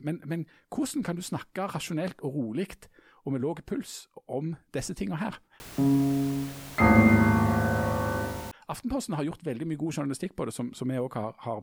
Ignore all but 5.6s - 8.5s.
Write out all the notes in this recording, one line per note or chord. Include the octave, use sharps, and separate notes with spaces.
C#3
D#1 G#1 D#2 A2 D#6 C7